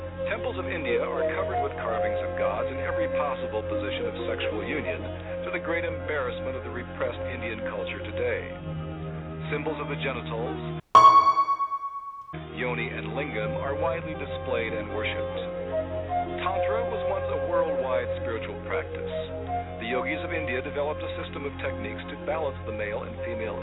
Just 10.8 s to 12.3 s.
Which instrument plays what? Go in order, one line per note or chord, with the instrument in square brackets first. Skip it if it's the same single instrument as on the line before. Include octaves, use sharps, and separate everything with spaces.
[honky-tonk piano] C#6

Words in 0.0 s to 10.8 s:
Temples of India are covered with carvings of gods in every possible position of sexual union, to the great embarrassment of the repressed Indian culture today. Symbols of the genitals,